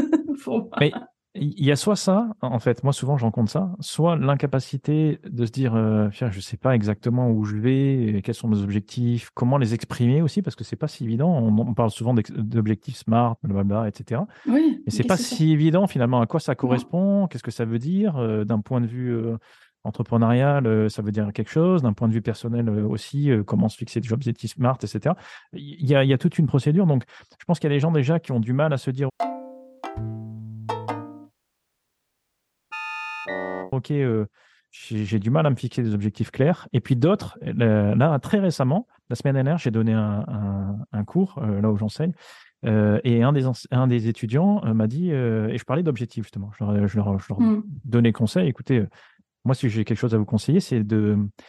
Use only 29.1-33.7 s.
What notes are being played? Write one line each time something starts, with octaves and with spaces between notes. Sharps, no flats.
C4 D4 F5
E4 G4
A2
E3 A4 A#4
A#3 D4 D#4
A5 D#6 F6
F#2 D4 D5 A#6 B6